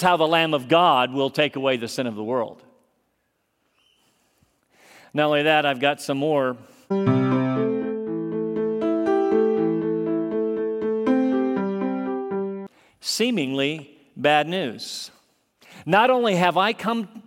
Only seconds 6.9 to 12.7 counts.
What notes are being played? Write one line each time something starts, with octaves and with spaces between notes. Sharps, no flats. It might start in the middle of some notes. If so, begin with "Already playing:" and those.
Already playing: G3
C3
C4
A3
A3
E3
A3
A3
E4
G4
A3
E3
A3
E4
A3
A3
A3
C4
G4
G3
C4
G4
G3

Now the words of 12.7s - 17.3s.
seemingly bad news. Not only have I come